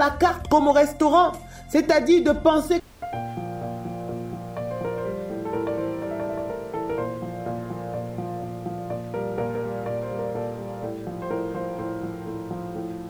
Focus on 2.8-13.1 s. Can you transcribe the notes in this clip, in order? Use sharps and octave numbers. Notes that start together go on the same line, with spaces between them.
F5
A#2 G5
F3
A#2
F3
A#2
F3
A#2 D5
C5
F3 A#4
C5
G3
A2
A4
A2 A#4
D5
E3 C5
G3 D5
E5
D5
A2 E5
D5
A2 A#4
E3 A4
A#4
A#2 C5
F3
A#2
F3
A#2 D5
F3
A#2
F3
A#2 D5
G3 A#4
A#2 A#4
A#4
G3
A#2 D5
C5
G3
A#4
A#2 A4
G3
A2
F3
C5
A2 A#4
F3 C5
A2 C5
F3
A2
F3
A2